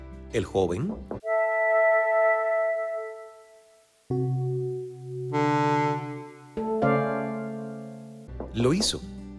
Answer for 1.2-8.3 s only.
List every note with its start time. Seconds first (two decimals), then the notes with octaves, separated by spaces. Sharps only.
1.23 A4 E5
4.10 C3 F#4
5.32 D3
6.57 A3 A4
6.82 C#3 A3 C#4 C5 D5 F5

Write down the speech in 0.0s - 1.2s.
El joven